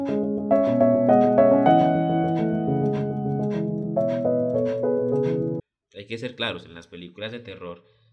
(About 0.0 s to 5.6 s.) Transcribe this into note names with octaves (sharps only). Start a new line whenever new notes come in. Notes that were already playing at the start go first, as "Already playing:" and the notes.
Already playing: C#4
G#3
G#3
G#3
C#4 C#5 E5
B2
B2 C#5 E5
B2
G#3 D#5 F#5
G#3
C#4 C#5 E5
C#4
E3 D#5 F#5
E3
E3
E3
E3
A3
A3
C#3
G#3
C#3
G#3
C#3
G#3
E3
E3
E3
B2 C#5 E5
B2
B2 B4 D#5
B2
B2 A4 C#5
B2
B3 G#4 B4
B2
C#3 G#4 B4
E3
E3